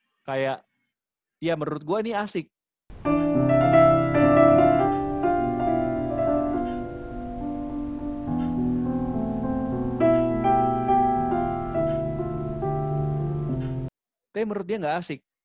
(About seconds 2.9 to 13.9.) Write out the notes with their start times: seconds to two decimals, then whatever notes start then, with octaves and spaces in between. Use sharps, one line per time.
3.05 E3 D4 D5
3.35 C3
3.49 E5
3.61 E3 F5
3.73 E4 E5
3.92 E3
4.14 D4 D5
4.22 F2
4.37 E4 E5
4.48 F2 E5
4.58 F4 F5
4.79 D4 G4 G5
5.09 D4
5.23 F4 F5
5.37 B2
5.60 F5
5.66 B2 E4 E5
5.95 D4
6.10 D5
6.18 E5
6.24 B2 D4 D5
6.53 B3 F4 F5
6.82 B3
7.11 B3
7.41 D4
7.69 D4
7.99 D4
8.27 E2
8.56 B2
8.85 C4
9.14 A3
9.43 C4
9.71 B2
10.00 B2 E4 E5
10.30 A3
10.44 G4 G5
10.58 B2
10.88 B2 G4 G5
11.16 E2
11.31 F4 F5
11.45 B2
11.74 D2 E4 E5
12.04 D2
12.19 F4
12.32 D2
12.62 D3 G4
12.90 D2
13.20 F3
13.49 C3